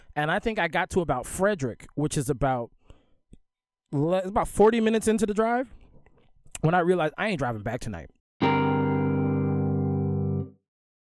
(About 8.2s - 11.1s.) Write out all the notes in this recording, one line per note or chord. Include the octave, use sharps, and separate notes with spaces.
G2 D3 C4 G#4 A#4 A#5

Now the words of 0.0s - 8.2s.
And I think I got to about Frederick, which is about about 40 minutes into the drive when I realized I ain't driving back tonight.